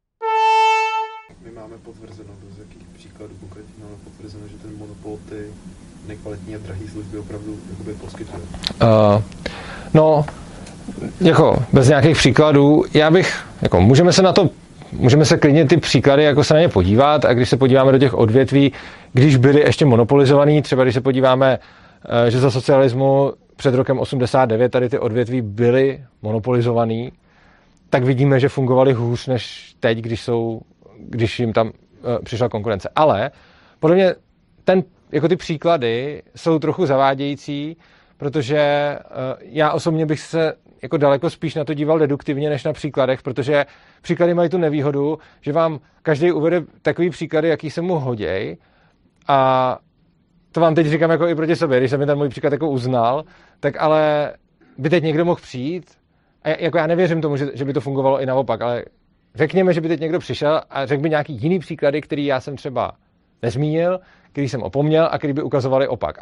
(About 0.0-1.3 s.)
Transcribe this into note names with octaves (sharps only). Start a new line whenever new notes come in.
A4